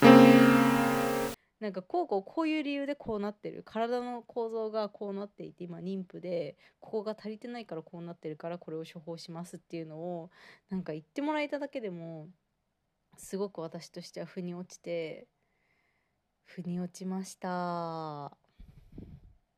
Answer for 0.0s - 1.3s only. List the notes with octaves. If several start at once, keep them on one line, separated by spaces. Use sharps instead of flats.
C#3 A#3 C4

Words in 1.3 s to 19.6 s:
なんかこうこうこういう理由でこうなってる体の構造がこうなっていて今妊婦でここが足りてないからこうなってるからこれを処方しますっていうのをなんか言ってもらえただけでもすごく私としては腑に落ちて腑に落ちました。は